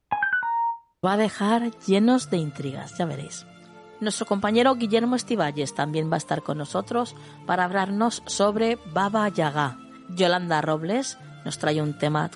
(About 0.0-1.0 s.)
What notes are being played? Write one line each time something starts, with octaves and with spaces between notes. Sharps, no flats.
G#5
G6
F#6
A#5